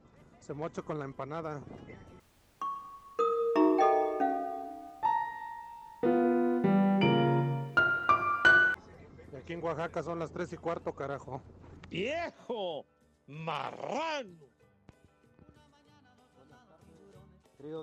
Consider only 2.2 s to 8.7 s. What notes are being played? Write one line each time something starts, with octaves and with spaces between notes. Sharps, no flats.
C#6
A#4 D#6
D#4 F#4 G#4 E5 A#5 C#6
G4 A4 D#5 E5 G5
C#4 F5
A5 A#5
B3 F4
G3
C#3 A#3 F4 A#4 D7 F#7
F6
D6
F#6